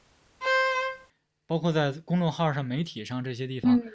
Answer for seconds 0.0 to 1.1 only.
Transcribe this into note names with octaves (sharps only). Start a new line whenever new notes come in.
C5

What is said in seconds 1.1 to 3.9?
包括在公众号上、媒体上这些地方，